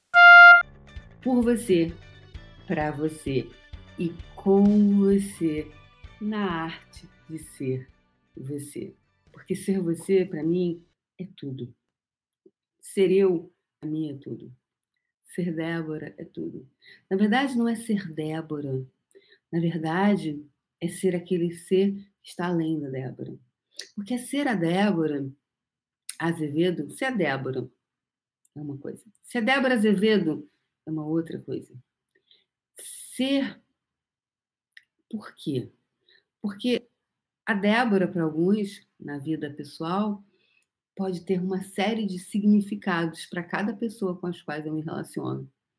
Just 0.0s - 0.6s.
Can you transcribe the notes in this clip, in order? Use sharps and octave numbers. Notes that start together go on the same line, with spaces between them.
F5